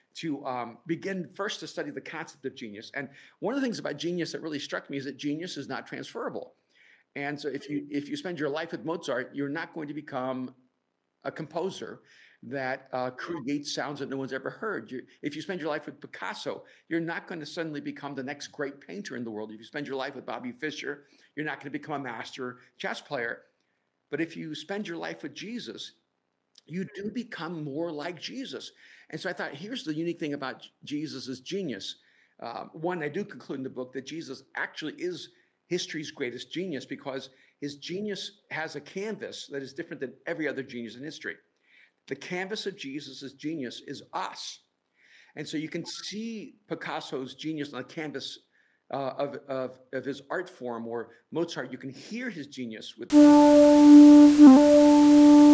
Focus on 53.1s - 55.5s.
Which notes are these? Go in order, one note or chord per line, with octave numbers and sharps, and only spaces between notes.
D4
D4
C4
D4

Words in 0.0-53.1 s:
to um, begin first to study the concept of genius. And one of the things about genius that really struck me is that genius is not transferable. And so if you if you spend your life with Mozart, you're not going to become a composer that uh, creates sounds that no one's ever heard. You, if you spend your life with Picasso, you're not going to suddenly become the next great painter in the world. If you spend your life with Bobby Fischer, you're not going to become a master chess player. But if you spend your life with Jesus, you do become more like Jesus. And so I thought, here's the unique thing about Jesus' genius. Uh, one, I do conclude in the book that Jesus actually is history's greatest genius because his genius has a canvas that is different than every other genius in history. The canvas of Jesus' genius is us. And so you can see Picasso's genius on the canvas uh, of, of, of his art form or Mozart, you can hear his genius with